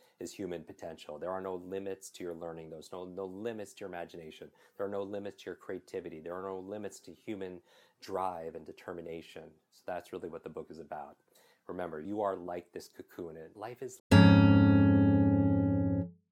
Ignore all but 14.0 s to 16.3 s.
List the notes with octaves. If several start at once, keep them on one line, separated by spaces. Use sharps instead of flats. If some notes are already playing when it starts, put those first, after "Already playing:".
F2 G#2 C#4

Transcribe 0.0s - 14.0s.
is human potential. There are no limits to your learning. There's no, no limits to your imagination. There are no limits to your creativity. There are no limits to human drive and determination. So that's really what the book is about. Remember, you are like this cocoon. And life is